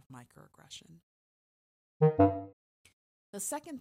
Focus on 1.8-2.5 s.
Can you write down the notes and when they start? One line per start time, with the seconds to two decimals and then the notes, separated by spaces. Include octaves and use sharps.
2.02 D#3
2.19 G2